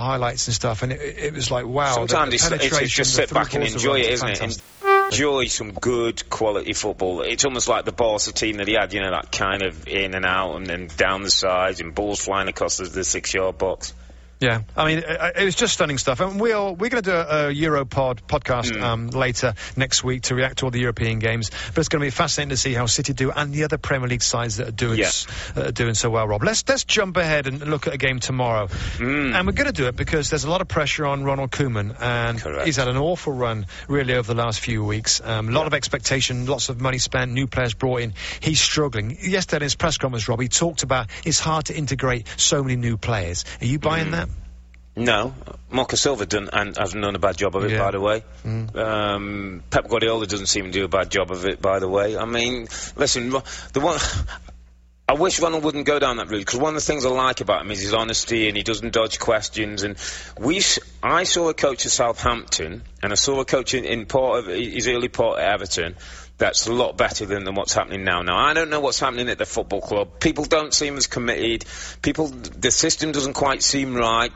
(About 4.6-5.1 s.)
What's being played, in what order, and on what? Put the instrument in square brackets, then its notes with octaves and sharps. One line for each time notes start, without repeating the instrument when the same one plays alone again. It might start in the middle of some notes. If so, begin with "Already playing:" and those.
[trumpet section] G4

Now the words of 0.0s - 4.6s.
highlights and stuff, and it, it was like wow. Sometimes the, the it's, it's, just sit back and enjoy it, isn't fantastic.